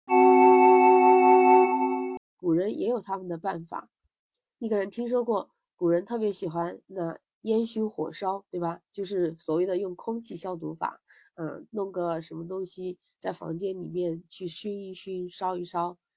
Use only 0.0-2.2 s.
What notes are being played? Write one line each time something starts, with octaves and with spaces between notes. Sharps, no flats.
C4 F#4 F#5 A5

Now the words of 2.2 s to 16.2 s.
古人也有他们的办法。你可能听说过，古人特别喜欢那烟熏火烧，对吧？就是所谓的用空气消毒法，嗯，弄个什么东西在房间里面去熏一熏、烧一烧，